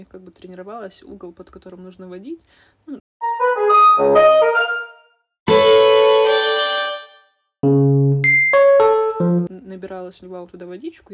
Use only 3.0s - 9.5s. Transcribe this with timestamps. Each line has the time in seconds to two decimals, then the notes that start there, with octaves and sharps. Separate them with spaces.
3.22 A#5
3.40 B4
3.56 G#4
3.69 D#6
3.98 C#2
4.16 D#5
4.42 A#4
4.55 F6
5.48 A4 B4 C#5
6.26 D5 G5
7.63 C#3
8.24 C7
8.53 C#5
8.80 A4
9.20 F3